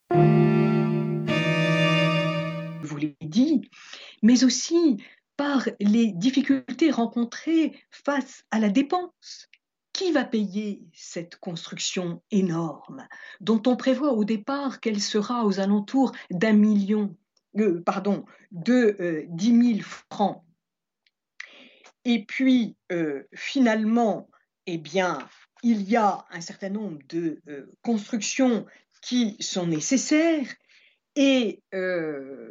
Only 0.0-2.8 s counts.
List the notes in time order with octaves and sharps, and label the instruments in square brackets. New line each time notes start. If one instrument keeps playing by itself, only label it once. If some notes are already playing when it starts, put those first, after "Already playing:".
[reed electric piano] D#3 F4 [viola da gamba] G3 A3
[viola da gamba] E3 D#4 D5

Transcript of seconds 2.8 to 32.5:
vous l'ai dit, mais aussi par les difficultés rencontrées face à la dépense, qui va payer cette construction énorme dont on prévoit au départ qu'elle sera aux alentours d'un million, euh, pardon, de euh, dix 10 000 francs Et puis euh, finalement, eh bien, il y a un certain nombre de constructions qui sont nécessaires et